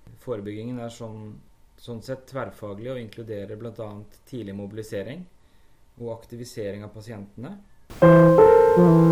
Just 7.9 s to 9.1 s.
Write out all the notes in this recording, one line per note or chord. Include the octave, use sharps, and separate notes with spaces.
E3 C5
A4
A#4
F3
E3